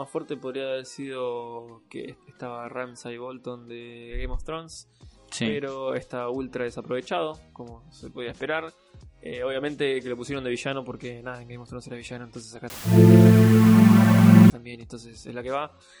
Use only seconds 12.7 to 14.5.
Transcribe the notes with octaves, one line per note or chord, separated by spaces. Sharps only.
A2 F3 A3
G3
A3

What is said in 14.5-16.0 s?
también, entonces es la que va.